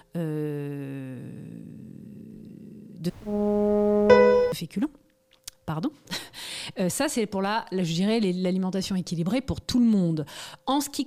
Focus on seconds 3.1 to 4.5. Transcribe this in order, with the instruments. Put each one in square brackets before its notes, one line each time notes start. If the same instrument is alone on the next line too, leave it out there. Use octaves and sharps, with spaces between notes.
[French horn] G#3
[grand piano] B4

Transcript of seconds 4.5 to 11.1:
féculents pardon. Euh, ça, c'est pour la, je dirais, l'alimentation équilibrée pour tout le monde. En ce qui